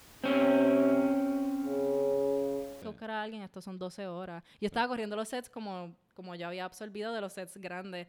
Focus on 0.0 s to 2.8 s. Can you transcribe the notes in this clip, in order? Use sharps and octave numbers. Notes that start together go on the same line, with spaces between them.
C3 C4 C#4
C#3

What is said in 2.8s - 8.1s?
que buscar a alguien, estos son 12 horas. Yo estaba corriendo los sets como, como yo había absorbido de los sets grandes.